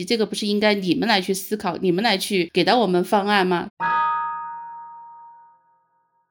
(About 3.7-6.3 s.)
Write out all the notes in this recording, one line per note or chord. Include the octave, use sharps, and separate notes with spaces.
A#5 D#6 E6 F#6 G#6 B6